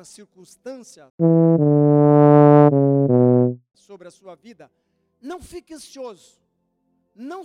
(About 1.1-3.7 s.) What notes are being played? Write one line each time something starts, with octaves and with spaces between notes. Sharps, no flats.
E3
D3
C#3
B2